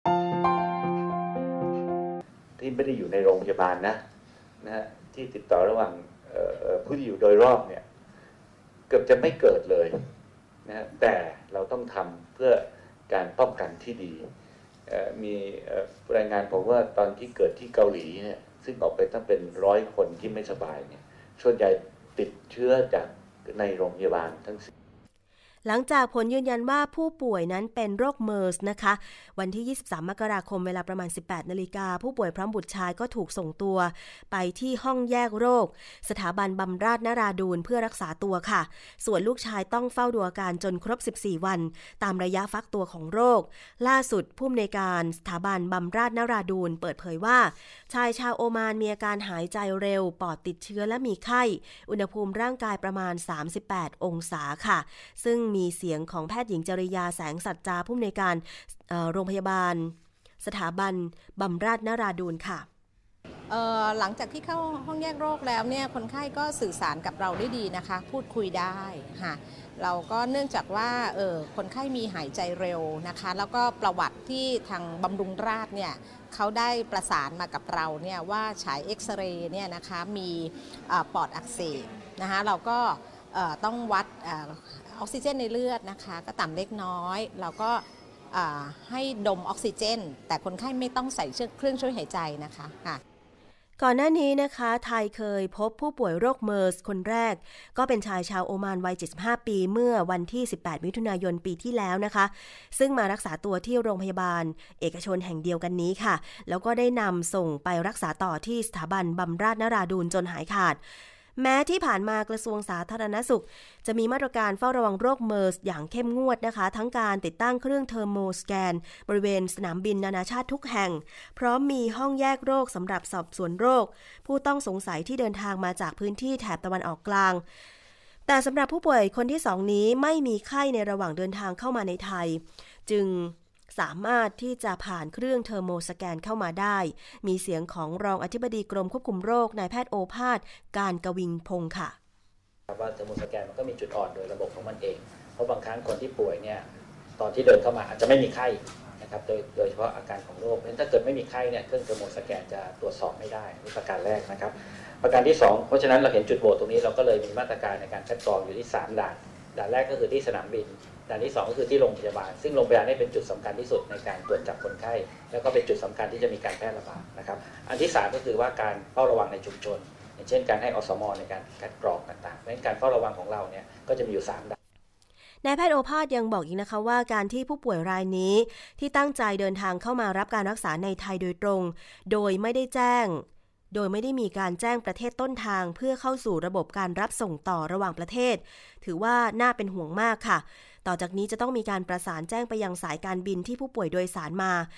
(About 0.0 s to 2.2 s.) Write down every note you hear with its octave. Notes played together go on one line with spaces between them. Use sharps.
F3 F5 A5
F3
G5 C6
F4
F3
F4
C4
F3
F4